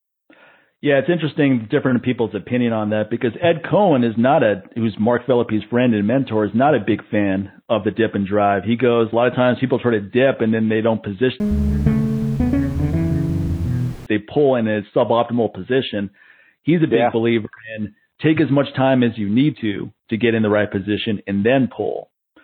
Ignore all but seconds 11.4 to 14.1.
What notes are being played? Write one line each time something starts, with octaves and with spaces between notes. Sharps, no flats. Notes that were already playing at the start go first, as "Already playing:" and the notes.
Already playing: G#3
D2
D3
C#3 A3
C#3
C#3
E2 B3
C#3 C#4
E2 D3
F#2 E3
C#3
F#2
E2
B2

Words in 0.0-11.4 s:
Yeah, it's interesting, different people's opinion on that because Ed Coan is not a, who's Mark Philippi's friend and mentor, is not a big fan of the dip and drive. He goes, a lot of times people try to dip and then they don't position,